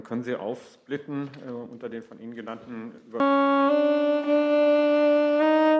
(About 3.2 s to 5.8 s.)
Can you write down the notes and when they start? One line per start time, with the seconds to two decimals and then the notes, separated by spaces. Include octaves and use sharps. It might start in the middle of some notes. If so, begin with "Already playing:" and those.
Already playing: C#4
3.69 D4
4.26 D4
5.40 D#4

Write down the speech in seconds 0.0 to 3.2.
können Sie aufsplitten äh, unter den von Ihnen genannten über